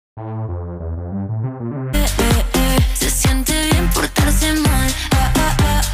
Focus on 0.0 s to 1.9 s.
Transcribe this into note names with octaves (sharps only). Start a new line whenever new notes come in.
A2
F2
E2
F2
G2
A2
C3
A#2
D3
C3